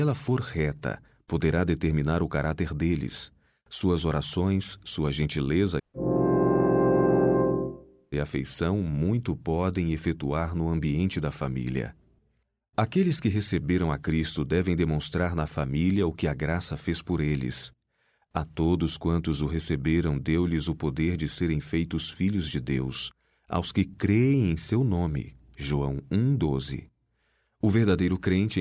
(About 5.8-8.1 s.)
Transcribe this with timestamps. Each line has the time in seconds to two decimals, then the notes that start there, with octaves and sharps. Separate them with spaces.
5.96 B1 C3 F3 G3 A#3 C5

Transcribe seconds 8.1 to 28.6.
e afeição muito podem efetuar no ambiente da família. Aqueles que receberam a Cristo devem demonstrar na família o que a graça fez por eles. A todos quantos o receberam, deu-lhes o poder de serem feitos filhos de Deus, aos que creem em seu nome. João 1,12. O verdadeiro crente